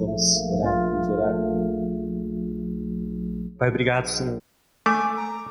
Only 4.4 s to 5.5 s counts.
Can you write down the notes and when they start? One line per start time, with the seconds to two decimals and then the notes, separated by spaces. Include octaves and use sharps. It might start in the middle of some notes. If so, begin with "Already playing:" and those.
4.86 A3 G#5 D6
5.17 A#5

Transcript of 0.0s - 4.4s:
Vamos orar, vamos orar. Pai, obrigado, Senhor.